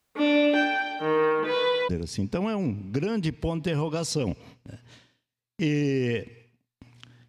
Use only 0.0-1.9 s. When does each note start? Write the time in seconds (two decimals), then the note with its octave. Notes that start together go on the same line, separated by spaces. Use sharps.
0.17 D4
0.56 G5
1.01 D#3
1.45 B4